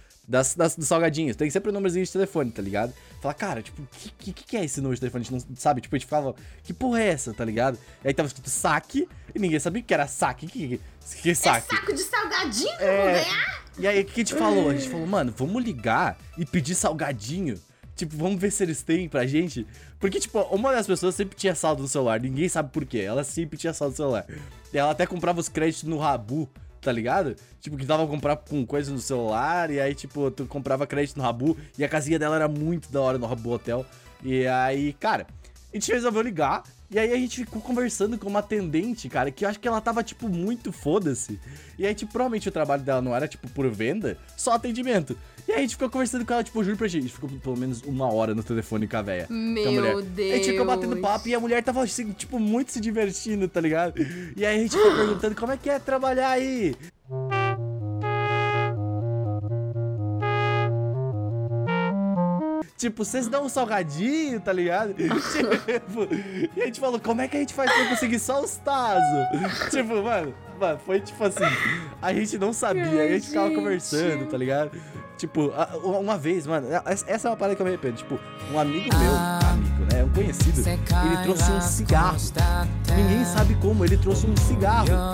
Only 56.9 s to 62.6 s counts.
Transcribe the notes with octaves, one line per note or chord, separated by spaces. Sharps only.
C3
A#2 G4
A#2
G#2
A#2 G#4
A#2
A#2
G#2
A#2
G#2
G#2
A#2
A#2
G#2
A#2 G#4
C3
G#2
A#2
A#2
F3 A#4
G3
F3
D#4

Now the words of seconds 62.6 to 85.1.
Tipo, vocês dão um salgadinho, tá ligado? tipo, e a gente falou, como é que a gente faz pra conseguir só os tazos? tipo, mano, mano, foi tipo assim, a gente não sabia, aí a gente ficava gente. conversando, tá ligado? Tipo, uma vez, mano, essa é uma parada que eu me arrependo. Tipo, um amigo meu, amigo, né? Um conhecido, ele trouxe um cigarro. Ninguém sabe como, ele trouxe um cigarro.